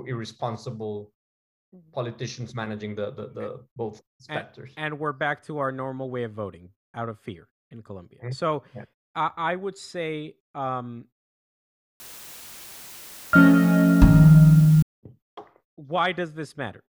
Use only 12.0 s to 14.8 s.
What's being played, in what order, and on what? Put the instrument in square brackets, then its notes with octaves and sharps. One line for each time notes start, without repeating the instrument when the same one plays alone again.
[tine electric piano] F3 F6 [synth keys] A3 C#4 D#5
[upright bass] D#3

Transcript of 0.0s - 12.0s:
irresponsible mm-hmm. politicians managing the the, the both specters. And, and, we're back to our normal way of voting out of fear in Colombia. Mm-hmm. So yeah. I, I, would say, um,